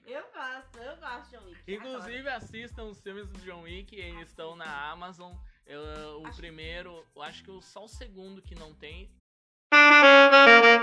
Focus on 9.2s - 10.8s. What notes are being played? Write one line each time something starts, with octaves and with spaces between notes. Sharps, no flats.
D4
D4
C#4
C#4
A#3
A#3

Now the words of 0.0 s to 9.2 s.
Eu gosto, eu gosto de John Wick. adoro. Inclusive, assistam os filmes do John Wick, eles estão na Amazon. Eu- o Acho- primeiro, eu acho que o- só o segundo que não tem.